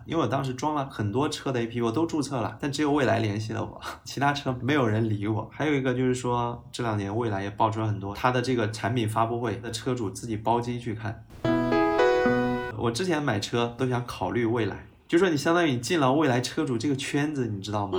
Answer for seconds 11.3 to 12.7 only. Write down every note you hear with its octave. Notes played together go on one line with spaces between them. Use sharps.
B2 B3 E4
E4 G#4
F#4 B4
B2 B3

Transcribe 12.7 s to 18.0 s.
我之前买车都想考虑未来。就说你相当于你进了未来车主这个圈子，你知道吗？